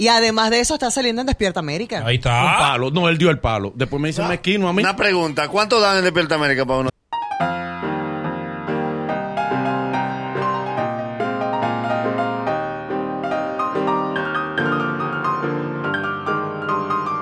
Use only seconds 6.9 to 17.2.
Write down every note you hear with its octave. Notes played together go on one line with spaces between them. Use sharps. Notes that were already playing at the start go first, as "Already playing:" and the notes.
A#5
G#5
G5
F2 F5
D#3 G3 A#3
F2
D#3 G3 A#3
C2 D#5 G5
F5 G#5
C3 G3 C4
F5 G#5
C2 G5 A#5
C3 G3 C4
C6
A#5
G#5
A#2 D#5 G5
D#5
G#3 C4 F5
D#5 G5
A#5
A#2 F5 G#5
F5
D#5 G5
G#3 C4
F5
D#2 D#5 G5
D#3 G3 C4
F5
D#2 D#5 G5
C6 D#6
D#3 G3 C4
A#5 D6
D#2 G6
F6
D#6 G6
D3 F3 A#3 G6
F6
D#6
D6 F6
D#2 D#6
F6
C6 D#6
D3 F3 A#3
G2 F6
G6
D6 F6
D#3 G#3 D6 F6
F6
G2 C6 D#6
C6 D#6
D6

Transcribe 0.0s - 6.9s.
Y además de eso está saliendo en Despierta América. Ahí Un está. palo. No, él dio el palo. Después me dice mezquino a mí. Una pregunta. ¿Cuánto dan en Despierta América para uno?